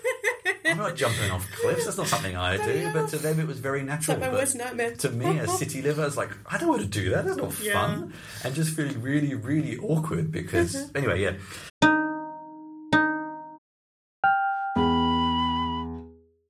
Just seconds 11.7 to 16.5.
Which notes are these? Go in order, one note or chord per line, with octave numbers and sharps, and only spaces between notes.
D#4
D#4
G5 F6
E2 B5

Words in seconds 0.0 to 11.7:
I'm not jumping off cliffs. That's not something I do. But to them, it was very natural. It's like my worst nightmare. To me, a city liver, it's like I don't want to do that. That's not Yeah. fun. And just feeling really, really awkward because anyway, yeah.